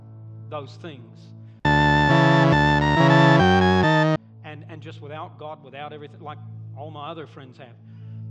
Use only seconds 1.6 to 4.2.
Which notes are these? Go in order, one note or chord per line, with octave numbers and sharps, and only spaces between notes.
D2 A5
C#3 E3
D2 A5
A#5
C#3 E3
A5
F#2 G5
G#5
D#3 A5